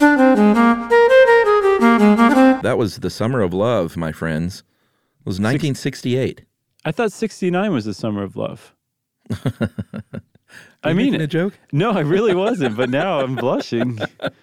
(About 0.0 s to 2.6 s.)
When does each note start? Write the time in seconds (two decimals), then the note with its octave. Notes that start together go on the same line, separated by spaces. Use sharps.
0.01 D4
0.17 C4
0.36 G#3
0.55 A#3
0.90 A#4
1.09 C5
1.26 A#4
1.45 G#4
1.62 G4
1.80 A#3
1.99 G#3
2.17 A#3
2.30 D4
2.35 C4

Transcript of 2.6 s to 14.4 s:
That was the summer of love, my friends. It was 1968. I thought 69 was the summer of love. I mean a joke? No, I really wasn't, but now I'm blushing.